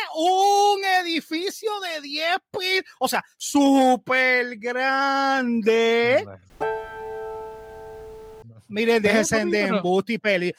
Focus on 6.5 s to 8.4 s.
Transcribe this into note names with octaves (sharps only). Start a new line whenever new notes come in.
A4 E5 G5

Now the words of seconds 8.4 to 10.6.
Miren, déjense de embuste y peli.